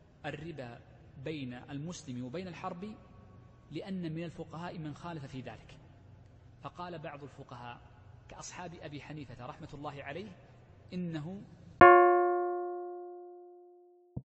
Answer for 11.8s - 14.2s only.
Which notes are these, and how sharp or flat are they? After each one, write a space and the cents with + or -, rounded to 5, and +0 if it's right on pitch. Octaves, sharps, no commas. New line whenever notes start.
F4 +25 C#5 +0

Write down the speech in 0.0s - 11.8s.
الربا بين المسلم وبين الحرب لأن من الفقهاء من خالف في ذلك. فقال بعض الفقهاء كأصحاب أبي حنيفة رحمة الله عليه إنه